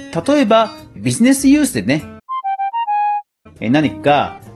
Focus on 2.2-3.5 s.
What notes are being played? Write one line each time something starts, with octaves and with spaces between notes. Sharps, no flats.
C6
G5
G5
A#5
G#5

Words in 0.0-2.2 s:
例えばビジネスユースでね、